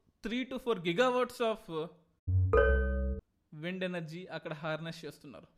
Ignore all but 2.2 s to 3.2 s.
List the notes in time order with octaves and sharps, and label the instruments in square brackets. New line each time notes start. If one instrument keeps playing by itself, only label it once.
[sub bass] F#2
[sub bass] B1 [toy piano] A4 C#5
[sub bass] C2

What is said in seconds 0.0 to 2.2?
three to four gigawatts of